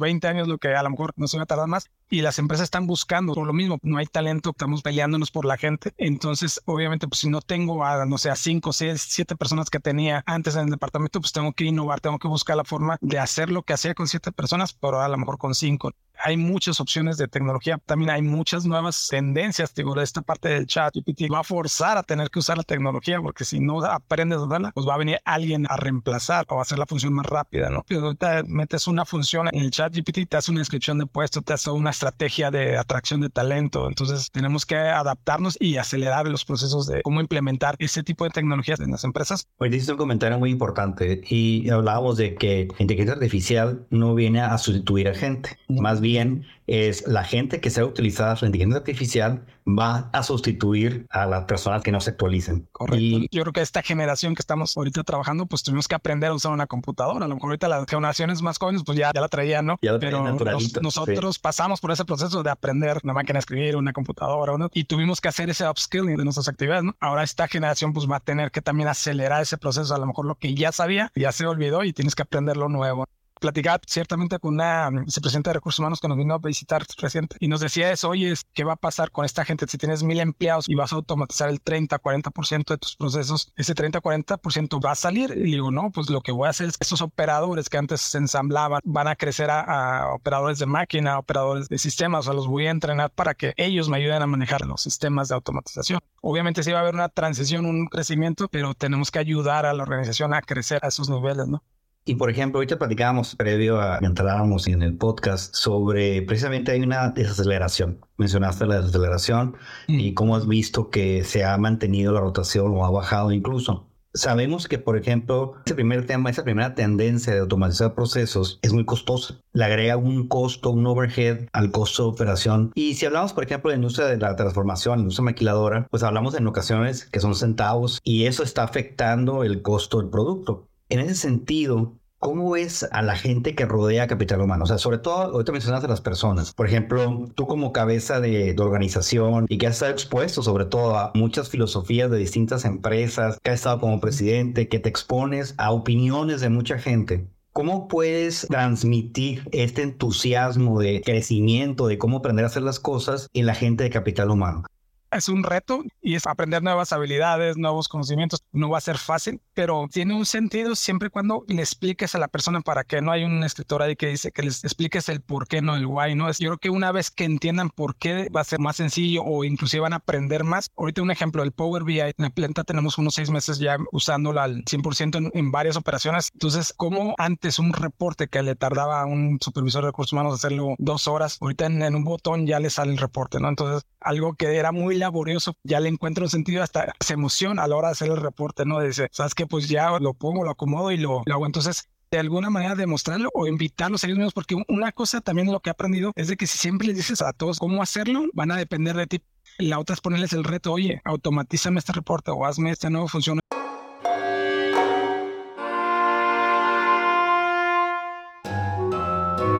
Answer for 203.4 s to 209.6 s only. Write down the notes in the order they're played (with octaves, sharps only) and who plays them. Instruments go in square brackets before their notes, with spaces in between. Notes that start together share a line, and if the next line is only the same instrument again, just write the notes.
[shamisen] C#4
[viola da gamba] D4 G4 C#5 [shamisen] F5
[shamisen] C#3 A#4 F#5
[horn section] G3 A#3 D4 [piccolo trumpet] F4 [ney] C6
[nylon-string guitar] D2 G2 [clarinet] G#5
[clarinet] F#4
[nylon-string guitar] F2 [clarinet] E6
[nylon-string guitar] G#2 B2 [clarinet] C#6